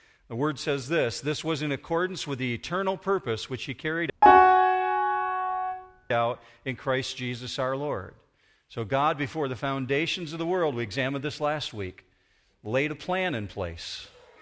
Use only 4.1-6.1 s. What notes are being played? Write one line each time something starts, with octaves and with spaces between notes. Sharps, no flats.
F#4 G#5